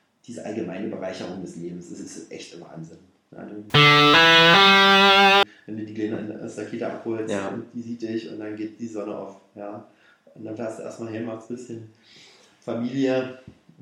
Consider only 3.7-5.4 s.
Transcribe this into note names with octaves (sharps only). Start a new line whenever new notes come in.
D3
E3
G3